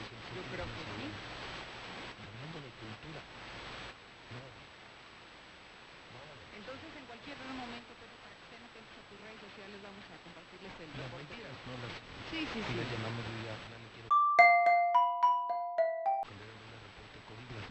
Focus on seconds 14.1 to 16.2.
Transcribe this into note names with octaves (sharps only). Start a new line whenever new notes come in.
D6
F5
F5
B5
B5
F5
E5
G5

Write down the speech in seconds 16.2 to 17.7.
cambiar el nombre al reporte COVID. Las